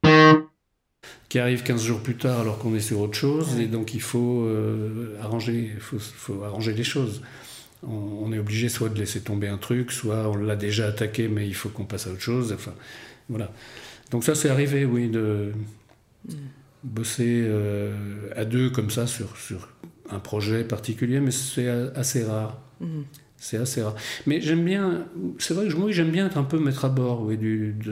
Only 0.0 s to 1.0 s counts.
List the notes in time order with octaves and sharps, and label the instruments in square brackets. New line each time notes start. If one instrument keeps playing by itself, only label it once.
[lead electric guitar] D#3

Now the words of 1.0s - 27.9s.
qui arrive 15 jours plus tard alors qu'on est sur autre chose, et donc il faut, euh, arranger, faut, faut, arranger les choses. On, est obligé soit de laisser tomber un truc, soit on l'a déjà attaqué, mais il faut qu'on passe à autre chose. Enfin, voilà. Donc ça, c'est arrivé, oui, de bosser euh, à deux comme ça sur, sur un projet particulier, mais c'est assez rare. Mm. C'est assez rare. Mais j'aime bien, c'est vrai que moi j'aime bien être un peu mettre à bord oui, du, de,